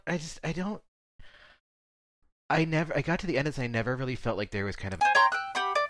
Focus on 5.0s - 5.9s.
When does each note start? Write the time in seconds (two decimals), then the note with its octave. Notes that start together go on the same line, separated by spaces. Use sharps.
5.01 C5 G#5
5.15 C#5 G5 A#5 C6
5.32 G5 E6 F#6
5.55 G4 F#5 B5
5.75 D5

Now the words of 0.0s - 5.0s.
I just, I don't. I never. I got to the end and I never really felt like there was kind of